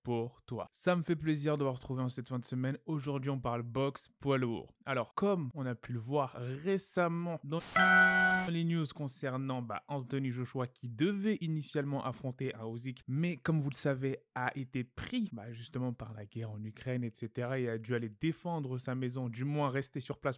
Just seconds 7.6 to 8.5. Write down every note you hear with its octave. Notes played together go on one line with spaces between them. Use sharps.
F#3 E5 F#5 G5 F#6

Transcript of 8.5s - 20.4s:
les news concernant bah, Anthony Joshua qui devait initialement affronter un Usyk, mais comme vous le savez, a été pris bah, justement par la guerre en Ukraine, etc. et a dû aller défendre sa maison, du moins rester sur place